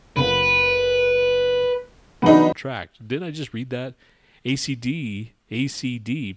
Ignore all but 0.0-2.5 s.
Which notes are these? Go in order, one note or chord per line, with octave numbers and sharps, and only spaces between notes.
F#1 B3 F4 B4
E3 F#3 B3 D4 D#4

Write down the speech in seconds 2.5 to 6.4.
tract. Didn't I just read that? ACD ACD